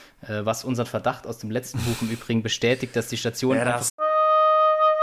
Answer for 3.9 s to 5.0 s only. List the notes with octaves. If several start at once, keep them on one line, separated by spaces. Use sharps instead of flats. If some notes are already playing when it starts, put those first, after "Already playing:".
D#5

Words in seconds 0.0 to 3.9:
was unseren Verdacht aus dem letzten Buch im Übrigen bestätigt, dass die Station ja, einfach